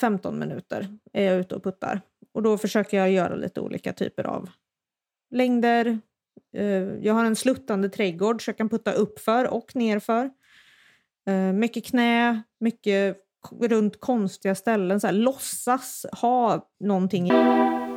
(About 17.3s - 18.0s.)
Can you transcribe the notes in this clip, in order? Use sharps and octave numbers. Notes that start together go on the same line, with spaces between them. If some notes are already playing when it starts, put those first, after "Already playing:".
Already playing: B3 E4 G4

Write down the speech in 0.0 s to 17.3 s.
15 minuter är jag ute och puttar. Och då försöker jag göra lite olika typer av längder. Eh, Jag har en sluttande trädgård så jag kan putta uppför och nerför. Eh, Mycket knä, mycket runt konstiga ställen. Så här, låtsas ha någonting